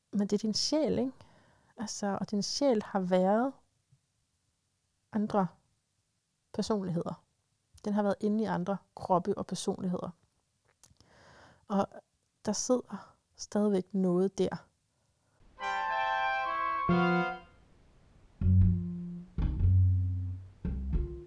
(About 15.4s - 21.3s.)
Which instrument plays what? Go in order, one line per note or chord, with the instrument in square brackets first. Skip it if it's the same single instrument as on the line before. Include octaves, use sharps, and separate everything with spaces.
[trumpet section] G3 G5 B5 [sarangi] C5 [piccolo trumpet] A5
[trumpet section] E5 G5
[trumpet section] E4 [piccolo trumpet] C#6
[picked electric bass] F3 [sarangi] B3 [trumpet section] C5 F5
[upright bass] F#2
F3
C2 D#4
F#2 C4
C2
D#3 F4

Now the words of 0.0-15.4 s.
Men det er din sjæl, ikke? Altså, og din sjæl har været andre personligheder. Den har været inde i andre kroppe og personligheder. Og der sidder stadigvæk noget der